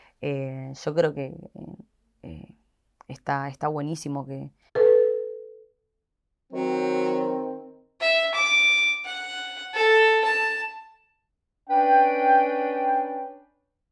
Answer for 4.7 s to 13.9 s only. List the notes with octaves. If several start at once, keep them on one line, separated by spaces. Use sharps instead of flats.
A4 B4
D#3 F#3 C4
E5
D6
F#5
A4
A5
C#4 D4 B4 G5